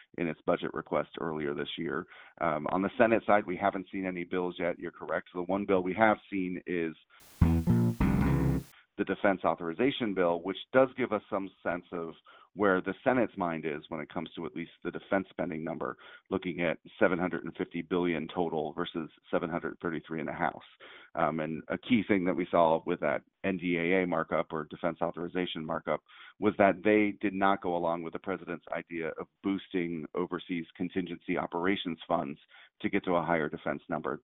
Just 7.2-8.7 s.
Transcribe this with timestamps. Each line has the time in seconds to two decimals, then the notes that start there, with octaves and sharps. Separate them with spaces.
7.41 E2 A3 B3
7.67 A#2 F3
8.00 F1 C2 D3
8.24 C2 C#3 E3